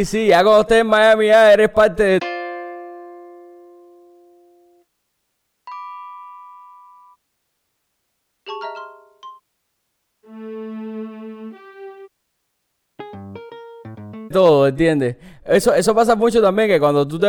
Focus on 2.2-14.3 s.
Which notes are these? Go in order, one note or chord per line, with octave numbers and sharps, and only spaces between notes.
F4 C5 D5
B5 D6
G4 G#4 A5 C#6
D#5 E5 A#5 F6
C6 F6 E7
C6
A3
G4
G#4
G2
A#4
A#4
A2
G#2
A3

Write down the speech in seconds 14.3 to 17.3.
todo, ¿entiendes? Eso, eso pasa mucho también, que cuando tú te